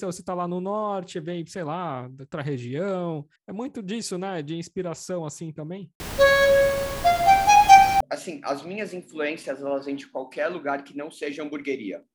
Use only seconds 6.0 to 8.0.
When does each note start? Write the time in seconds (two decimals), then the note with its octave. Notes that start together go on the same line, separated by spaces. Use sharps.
6.18 C#5
7.04 F5
7.26 G5
7.47 G#5
7.68 G5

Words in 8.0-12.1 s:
Assim, as minhas influências, elas vêm de qualquer lugar que não seja hamburgueria.